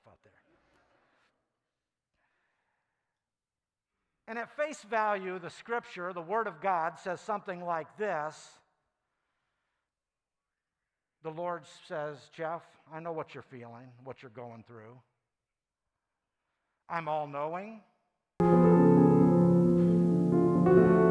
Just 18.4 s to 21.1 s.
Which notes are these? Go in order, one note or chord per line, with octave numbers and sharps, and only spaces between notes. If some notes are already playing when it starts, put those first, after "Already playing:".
Already playing: F3 G#4
B3
A4
C#3
C#3 G#4
F3
B3
F3
A3
D3
D3 F4
F3
F#4
A3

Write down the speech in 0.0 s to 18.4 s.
out there. And at face value, the scripture, the Word of God, says something like this. The Lord says, Jeff, I know what you're feeling, what you're going through. I'm all knowing,